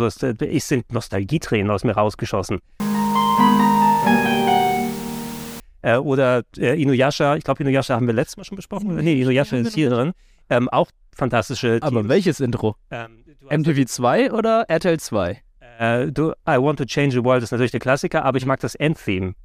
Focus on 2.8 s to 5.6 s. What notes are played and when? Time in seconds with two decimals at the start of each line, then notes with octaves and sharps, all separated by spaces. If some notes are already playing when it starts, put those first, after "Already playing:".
Already playing: D#3 G#3
2.94 A#5
3.15 C6
3.37 D#3 G#3 B3 B5
3.59 A#5
3.81 A5
4.02 B2 G3 A#3 G#5
4.25 G5
4.47 F#5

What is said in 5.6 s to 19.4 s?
Äh, oder äh, Inuyasha, ich glaube Inuyasha haben wir letztes Mal schon besprochen. Nee, Inuyasha ist hier drin. Ähm, auch fantastische Aber Teams. welches Intro? Ähm, MTV 2 oder RTL 2? Äh, du, I Want to Change the World ist natürlich der Klassiker, aber ich mag das Endtheme.